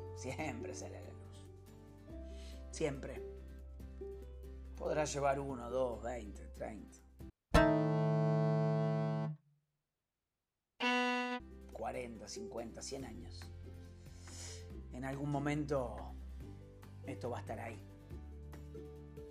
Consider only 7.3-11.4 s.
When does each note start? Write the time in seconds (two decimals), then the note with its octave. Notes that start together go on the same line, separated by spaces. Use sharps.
7.54 A2 D#3 A3 D#4 E5 A5
10.80 B3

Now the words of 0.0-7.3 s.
siempre sale a la luz. Siempre. Podrá llevar uno, dos, veinte, treinta,